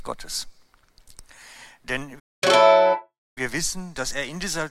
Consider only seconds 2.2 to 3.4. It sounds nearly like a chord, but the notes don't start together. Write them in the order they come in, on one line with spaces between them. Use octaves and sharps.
F#3 F#4 A4 E4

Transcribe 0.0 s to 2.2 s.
Gottes. Denn